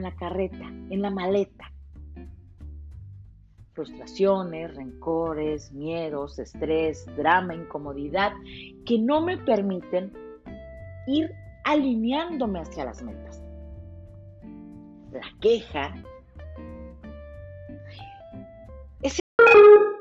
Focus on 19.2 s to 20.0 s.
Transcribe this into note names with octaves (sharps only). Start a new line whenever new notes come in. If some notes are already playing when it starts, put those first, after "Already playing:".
A#4
G#5
G#4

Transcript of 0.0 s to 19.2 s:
en la carreta, en la maleta frustraciones, rencores, miedos, estrés, drama, incomodidad, que no me permiten ir alineándome hacia las metas. La queja es